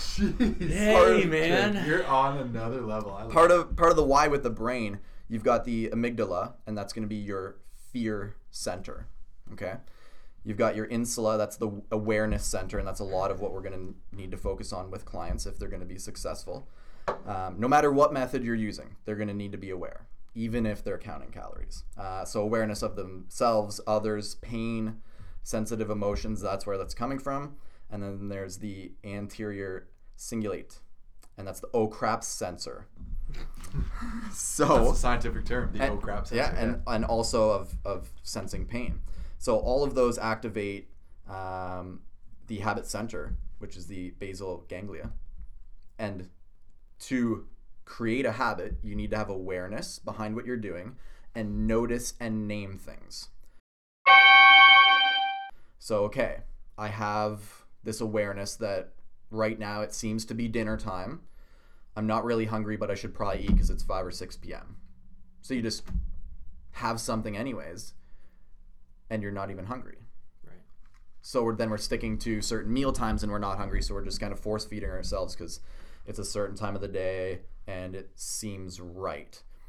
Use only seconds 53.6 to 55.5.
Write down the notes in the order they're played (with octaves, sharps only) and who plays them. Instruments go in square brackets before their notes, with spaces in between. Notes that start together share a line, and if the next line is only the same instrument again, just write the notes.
[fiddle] G5 [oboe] C#6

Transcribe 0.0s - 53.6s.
Hey, Part of- man. You're on another level. I part of part of the why with the brain you've got the amygdala and that's going to be your fear center okay you've got your insula that's the awareness center and that's a lot of what we're going to need to focus on with clients if they're going to be successful um, no matter what method you're using they're going to need to be aware even if they're counting calories uh, so awareness of themselves others pain sensitive emotions that's where that's coming from and then there's the anterior cingulate and that's the oh crap sensor so That's a scientific term. The and- oh crap sensor. yeah, and and also of of sensing pain. So all of those activate um, the habit center, which is the basal ganglia, and to create a habit, you need to have awareness behind what you're doing and notice and name things.